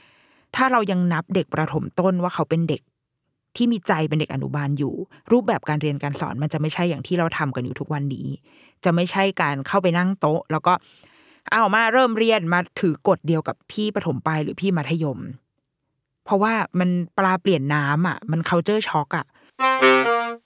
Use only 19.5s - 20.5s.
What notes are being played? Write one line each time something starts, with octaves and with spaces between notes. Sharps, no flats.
C4
C3
A#3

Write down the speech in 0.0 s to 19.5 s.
ถ้าเรายังนับเด็กประถมต้นว่าเขาเป็นเด็กที่มีใจเป็นเด็กอนุบาลอยู่รูปแบบการเรียนการสอนมันจะไม่ใช่อย่างที่เราทำกันอยู่ทุกวันนี้จะไม่ใช่การเข้าไปนั่งโต๊ะ แล้วก็เอามาเริ่มเรียนมาถือกฎเดียวกับพี่ประถมปลายหรือพี่มัธยม เพราะว่ามันปลาเปลี่ยนน้ำอะ มัน culture shock อะ